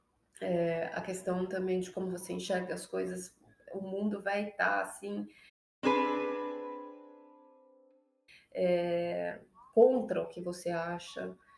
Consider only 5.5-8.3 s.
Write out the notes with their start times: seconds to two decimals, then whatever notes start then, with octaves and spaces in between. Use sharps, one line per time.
5.83 C4 D4 G#4 B4